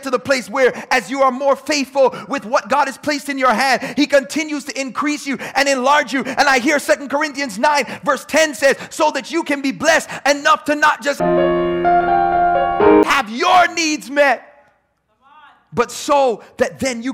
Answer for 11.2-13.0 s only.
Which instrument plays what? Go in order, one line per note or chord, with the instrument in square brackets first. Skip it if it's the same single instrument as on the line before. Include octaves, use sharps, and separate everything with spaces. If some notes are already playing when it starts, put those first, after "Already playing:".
Already playing: [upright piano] F3 C4 F4 [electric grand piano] D#5
[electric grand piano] C#5
F5
F5
G5
F5
C#5
[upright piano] G#3 D#4 A#4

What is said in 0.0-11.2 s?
to the place where, as you are more faithful with what God has placed in your hand, He continues to increase you and enlarge you. And I hear Second Corinthians 9, verse 10 says, so that you can be blessed enough to not just